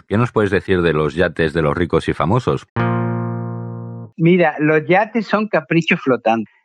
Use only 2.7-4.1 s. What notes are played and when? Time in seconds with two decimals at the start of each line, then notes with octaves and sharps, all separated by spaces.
2.76 A#2 F3